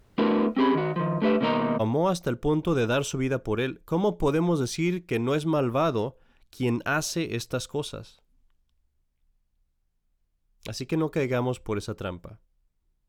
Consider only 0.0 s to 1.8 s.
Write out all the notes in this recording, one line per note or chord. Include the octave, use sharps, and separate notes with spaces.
A3 B3 D4 E4 F#4 A#4
C4 C#4 G4 G#4 B5
D#3 F#4
D#3 F3
A3 D4 G4 B4 E5
B2 D#3 A#3 D#4 A#5